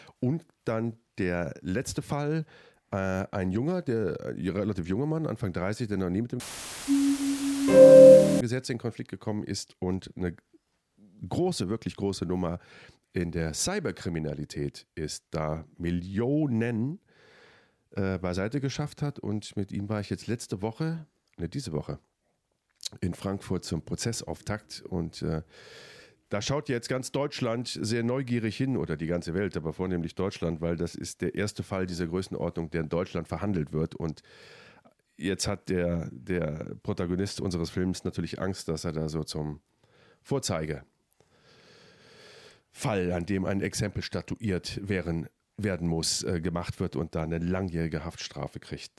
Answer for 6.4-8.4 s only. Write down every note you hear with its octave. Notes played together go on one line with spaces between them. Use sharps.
C#4
D#2 G3 C5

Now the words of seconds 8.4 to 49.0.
Gesetz in Konflikt gekommen ist und eine große, wirklich große Nummer in der Cyberkriminalität ist, da Millionen äh, beiseite geschafft hat. Und mit ihm war ich jetzt letzte Woche, ne, diese Woche, in Frankfurt zum Prozessauftakt und äh, da schaut jetzt ganz Deutschland sehr neugierig hin oder die ganze Welt, aber vornehmlich Deutschland, weil das ist der erste Fall dieser Größenordnung, der in Deutschland verhandelt wird und jetzt hat der, der Protagonist unseres Films natürlich Angst, dass er da so zum Vorzeige Fall, an dem ein Exempel statuiert werden, werden muss, äh, gemacht wird und da eine langjährige Haftstrafe kriegt.